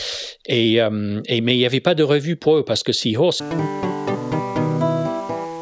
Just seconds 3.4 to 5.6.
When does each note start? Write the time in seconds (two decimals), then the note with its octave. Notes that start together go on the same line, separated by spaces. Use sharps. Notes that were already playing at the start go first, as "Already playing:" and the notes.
Already playing: D3
3.51 E3
3.58 D#3 G3
3.83 D3 F#3
4.07 B2 G3
4.32 D#3 G3
4.56 B2 D#3
4.81 E4
5.05 G3
5.29 E3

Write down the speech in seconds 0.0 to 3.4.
Et, euh, et mais il n'y avait pas de revue pour eux parce que Seahorse